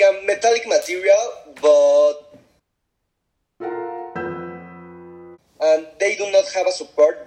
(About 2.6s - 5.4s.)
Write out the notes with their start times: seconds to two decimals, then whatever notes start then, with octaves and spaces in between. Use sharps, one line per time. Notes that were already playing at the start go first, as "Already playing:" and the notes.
3.60 F4 A4 A#4 F5 F#5 A#5
4.15 F2 B4 F#5 E6 G6